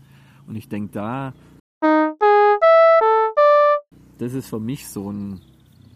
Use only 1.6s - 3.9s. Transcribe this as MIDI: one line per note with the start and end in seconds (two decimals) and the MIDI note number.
1.83 2.08 63
2.22 2.53 68
2.62 3.01 76
3.01 3.28 69
3.37 3.74 74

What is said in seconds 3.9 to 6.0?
das ist für mich so ein